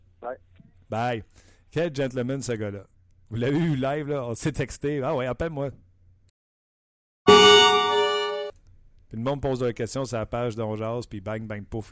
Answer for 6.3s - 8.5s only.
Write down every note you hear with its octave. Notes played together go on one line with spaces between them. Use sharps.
G#4 F#5 A#5 D6
D5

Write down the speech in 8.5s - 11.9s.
Puis le monde pose des questions sur la page d'On Jase, puis bang, bang, pouf,